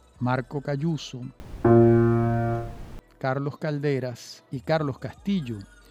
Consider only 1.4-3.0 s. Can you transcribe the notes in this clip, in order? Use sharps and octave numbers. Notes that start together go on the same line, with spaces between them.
A#2